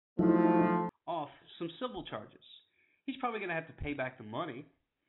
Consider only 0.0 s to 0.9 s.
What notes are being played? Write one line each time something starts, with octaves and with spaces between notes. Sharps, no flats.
F3 F#3 A3 D#4 E4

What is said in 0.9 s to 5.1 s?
off some civil charges. He's probably going to have to pay back the money.